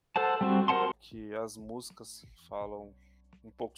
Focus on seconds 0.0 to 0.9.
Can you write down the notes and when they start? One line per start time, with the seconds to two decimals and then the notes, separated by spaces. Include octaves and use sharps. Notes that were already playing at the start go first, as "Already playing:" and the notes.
0.16 A4 C5 F#5 A5
0.41 G3 C4 F#4
0.68 A#4 C5 F#5 A5 C6